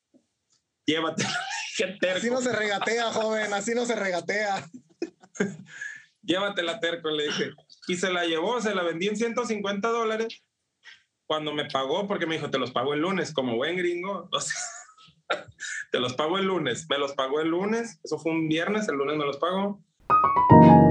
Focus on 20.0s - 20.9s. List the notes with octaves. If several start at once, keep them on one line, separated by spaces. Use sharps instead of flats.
D#6
C#6
B5
F#1 F#2 E3 A#3 D#4 A#5
G#5